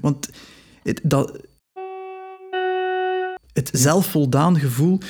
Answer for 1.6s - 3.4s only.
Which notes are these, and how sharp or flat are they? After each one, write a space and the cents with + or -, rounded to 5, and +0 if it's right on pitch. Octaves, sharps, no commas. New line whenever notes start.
F#4 +40
F#4 +5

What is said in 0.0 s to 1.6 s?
Want het, dat,